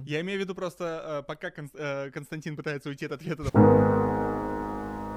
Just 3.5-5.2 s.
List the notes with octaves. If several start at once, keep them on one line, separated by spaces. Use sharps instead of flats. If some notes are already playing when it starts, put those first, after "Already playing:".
G#1 G#2 D#3 G#3 B3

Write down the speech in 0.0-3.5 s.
Я имею в виду просто, э, пока Кон- э, Константин пытается уйти от ответа на